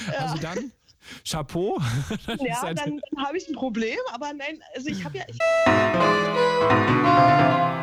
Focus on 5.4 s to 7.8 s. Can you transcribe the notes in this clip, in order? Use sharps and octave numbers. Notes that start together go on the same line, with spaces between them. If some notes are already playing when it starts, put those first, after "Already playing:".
Already playing: E5
G#2 B2
F3
E3 G#3 D5
B4
A2
G#2 B2
B2 D3
B2 F4
C3
D3
C3 E3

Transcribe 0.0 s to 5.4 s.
Also dann, Chapeau. Ja, halt- dann, dann habe ich ein Problem, aber nein, also ich habe ja, ich